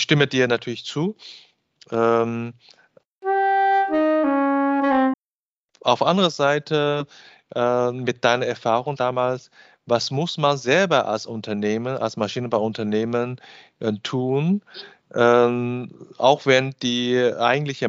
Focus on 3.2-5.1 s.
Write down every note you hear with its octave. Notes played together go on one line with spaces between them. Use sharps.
G4
D#4
C#4
C#4
C4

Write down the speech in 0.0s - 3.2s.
stimme dir natürlich zu. Ähm,